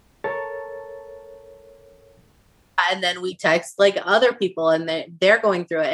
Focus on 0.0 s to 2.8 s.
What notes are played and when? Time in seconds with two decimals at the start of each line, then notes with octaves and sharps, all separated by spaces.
0.24 A4 A#4 C#5 A5 A6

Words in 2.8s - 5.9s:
And then we text like other people and they, they're going through it.